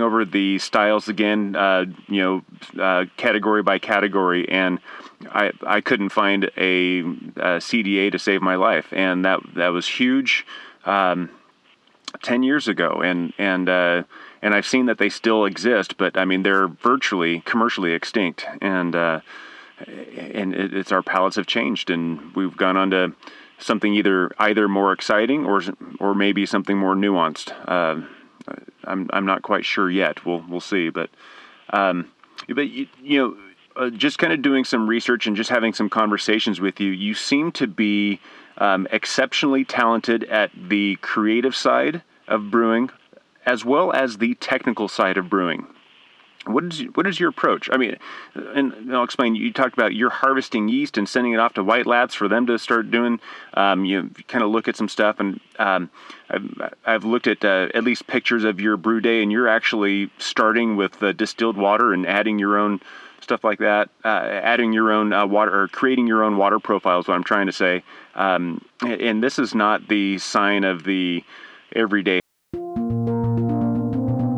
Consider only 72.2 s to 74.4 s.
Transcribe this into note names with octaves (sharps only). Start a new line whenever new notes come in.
F4
A#3
A#2
A#4
A#2
F4
D4
A#3
B3
C4
B2
B3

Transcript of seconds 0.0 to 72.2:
over the styles again uh, you know uh, category by category and I I couldn't find a, a CDA to save my life and that that was huge um, ten years ago and and and I've seen that they still exist but I mean they're virtually commercially extinct and and it, it's our palates have changed, and we've gone on to something either either more exciting or or maybe something more nuanced. Uh, I'm I'm not quite sure yet. We'll we'll see, but um, but you, you know. Uh, just kind of doing some research and just having some conversations with you, you seem to be um, exceptionally talented at the creative side of brewing, as well as the technical side of brewing. What is what is your approach? I mean, and I'll explain. You talked about you're harvesting yeast and sending it off to White Labs for them to start doing. Um, you kind of look at some stuff, and um, I've, I've looked at uh, at least pictures of your brew day, and you're actually starting with the distilled water and adding your own stuff like that, uh, adding your own uh, water or creating your own water profile is what I'm trying to say. Um, and this is not the sign of the everyday